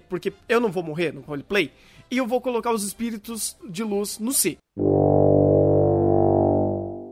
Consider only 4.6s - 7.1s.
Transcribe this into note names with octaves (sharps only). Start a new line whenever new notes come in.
G1 G2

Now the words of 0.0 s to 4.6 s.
porque eu não vou morrer no roleplay, e eu vou colocar os espíritos de luz no C.